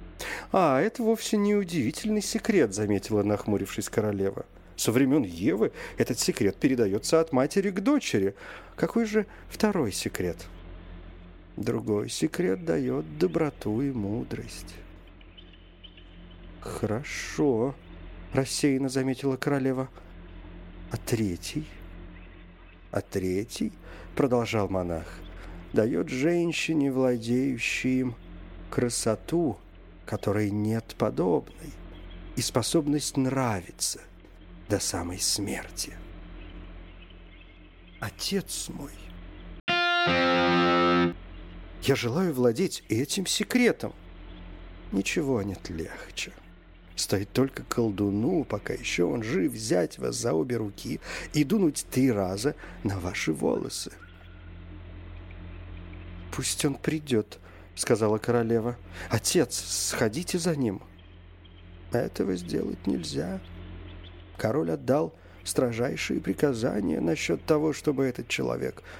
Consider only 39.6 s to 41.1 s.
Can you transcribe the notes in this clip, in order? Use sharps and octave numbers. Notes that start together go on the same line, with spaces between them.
F4
F3 C4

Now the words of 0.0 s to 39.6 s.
«А, это вовсе не удивительный секрет»,— заметила, нахмурившись королева. «Со времен Евы этот секрет передается от матери к дочери. Какой же второй секрет?» Другой секрет дает доброту и мудрость. «Хорошо»,— рассеянно заметила королева. «А третий?» «А третий»,— продолжал монах,— «дает женщине, владеющей им, красоту, которой нет подобной, и способность нравиться до самой смерти». «Отец мой!»